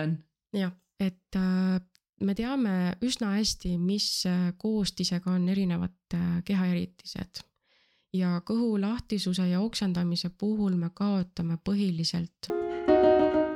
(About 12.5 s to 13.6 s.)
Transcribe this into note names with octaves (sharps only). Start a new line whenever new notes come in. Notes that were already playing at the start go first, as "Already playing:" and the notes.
Already playing: F4 G#4
D#4 F#4
D#4
D#4
D#4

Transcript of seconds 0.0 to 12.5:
on? jah, et äh, me teame üsna hästi, mis äh, koostisega on erinevad äh, kehaeritised ja kõhu lahtisuse ja oksendamise puhul me kaotame põhiliselt